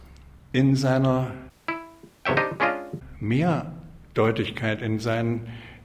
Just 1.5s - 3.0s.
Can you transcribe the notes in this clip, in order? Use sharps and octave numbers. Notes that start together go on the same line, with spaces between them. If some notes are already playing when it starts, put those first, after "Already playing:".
E4
B1 C3 C#5 E5 G5
C4 D4 D#4 G4 D#5
G#3 C#4 D4 F4 D#5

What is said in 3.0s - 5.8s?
Mehrdeutigkeit, in seinen